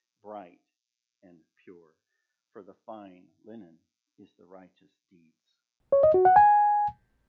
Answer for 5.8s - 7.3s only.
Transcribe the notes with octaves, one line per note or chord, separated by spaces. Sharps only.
C#5
D#5
F#4
F#5
G#5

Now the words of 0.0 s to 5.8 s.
bright and pure. For the fine linen is the righteous deeds